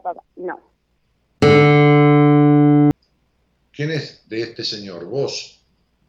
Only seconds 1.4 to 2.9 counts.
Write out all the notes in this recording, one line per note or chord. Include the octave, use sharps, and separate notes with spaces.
D3